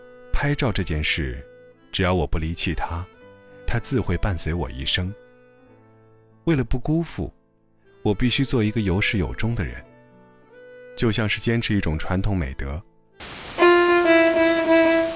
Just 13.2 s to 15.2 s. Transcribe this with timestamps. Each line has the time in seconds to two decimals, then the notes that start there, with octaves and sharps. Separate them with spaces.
13.59 F4
14.05 E4
14.37 E4
14.68 E4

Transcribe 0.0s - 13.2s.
拍照这件事，只要我不离弃它，它自会伴随我一生。为了不辜负，我必须做一个有始有终的人。就像是坚持一种传统美德，